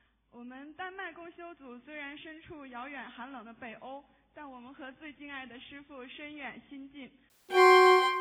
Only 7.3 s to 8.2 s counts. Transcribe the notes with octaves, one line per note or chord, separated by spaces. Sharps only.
F#4 G5 C6